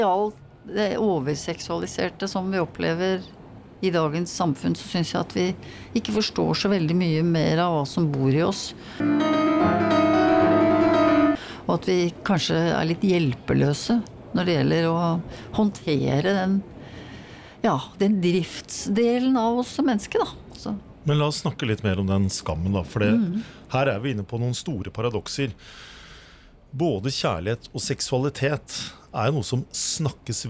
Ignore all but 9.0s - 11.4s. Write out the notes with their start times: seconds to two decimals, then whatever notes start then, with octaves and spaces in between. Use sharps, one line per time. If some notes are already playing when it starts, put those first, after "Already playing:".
Already playing: A2 F3 A3 D4
9.20 D#4
9.33 D#4
9.46 E4
9.60 G#2 F3 G#3 F4
9.80 E4
9.90 D#4
10.13 F#4
10.27 E4
10.40 G#2 F3 A3 E4
10.51 D#4
10.60 E4
10.70 F4
10.81 E4
10.93 D#4
11.07 D4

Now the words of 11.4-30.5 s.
Og at vi kanskje er litt hjelpeløse når det gjelder å håndtere den, ja, den driftsdelen av oss som mennesker, da. Så. Men la oss snakke litt mer om den skammen, da. For det, mm. her er vi inne på noen store paradokser. Både kjærlighet og seksualitet er noe som snakkes